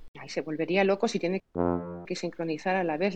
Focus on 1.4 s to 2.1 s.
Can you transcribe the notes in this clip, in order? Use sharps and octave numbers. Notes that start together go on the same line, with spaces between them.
F2